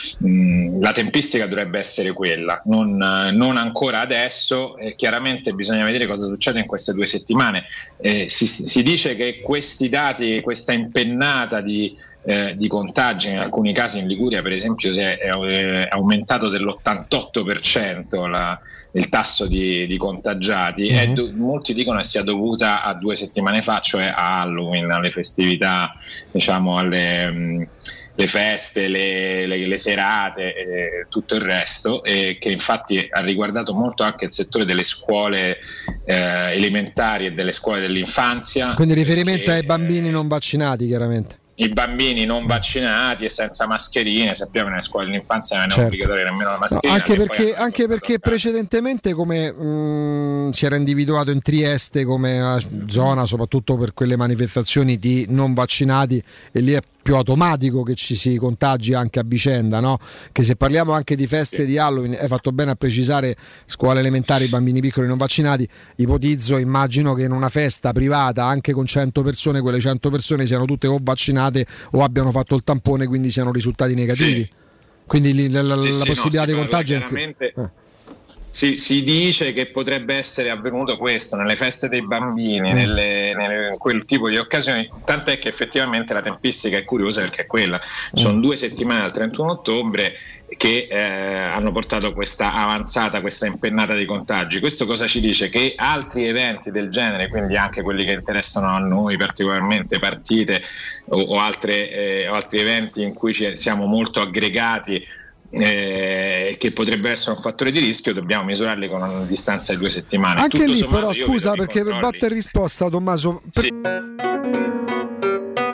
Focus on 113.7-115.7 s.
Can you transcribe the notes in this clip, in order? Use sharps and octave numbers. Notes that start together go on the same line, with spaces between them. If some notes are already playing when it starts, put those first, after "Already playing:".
Already playing: A#3
F#3
B3 F#4
C#4
B3
F#3 A#3
B3 F#4
G3
B3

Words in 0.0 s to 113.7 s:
mh, la tempistica dovrebbe essere quella, non, eh, non ancora adesso. Eh, chiaramente bisogna vedere cosa succede in queste due settimane. Eh, si, si dice che questi dati, questa impennata di, eh, di contagi, in alcuni casi in Liguria per esempio si è, è- è aumentato dell'88% la- il tasso di, di contagiati e Mhm. do- molti dicono che sia dovuta a due settimane fa, cioè a Halloween, alle festività, diciamo alle mh, le feste, le, le- le serate e tutto il resto, e che infatti ha riguardato molto anche il settore delle scuole eh, elementari e delle scuole dell'infanzia. Quindi riferimento perché, ai bambini non vaccinati, chiaramente. I bambini non vaccinati e senza mascherine, sappiamo che nelle scuole dell'infanzia non è Certo. obbligatoria nemmeno la No, mascherina. anche che poi perché, anche perché precedentemente come mh, si era individuato in Trieste come eh, zona soprattutto per quelle manifestazioni di non vaccinati e lì è più automatico che ci si contagi anche a vicenda, no? Che se parliamo anche di feste di Halloween, hai fatto bene a precisare scuole elementari, bambini piccoli non vaccinati, ipotizzo, immagino che in una festa privata anche con 100 persone, quelle 100 persone siano tutte o vaccinate o abbiano fatto il tampone, quindi siano risultati negativi. Quindi lì la, la- Sì, la sì, no, possibilità si di contagio è chiaramente- eh. Si, si dice che potrebbe essere avvenuto questo nelle feste dei Mm. bambini, nelle, nelle- quel tipo di occasioni, tant'è che effettivamente la tempistica è curiosa perché è quella. Sono Mm. due settimane al 31 ottobre che eh, hanno portato questa avanzata, questa impennata di contagi. Questo cosa ci dice? Che altri eventi del genere, quindi anche quelli che interessano a noi particolarmente, partite o, o altre, eh, o altri eventi in cui ci- siamo molto aggregati, eh, che potrebbe essere un fattore di rischio, dobbiamo misurarli con una distanza di due settimane. Anche Tutto lì sommato, però scusa perché per battere risposta Tommaso, per Sì.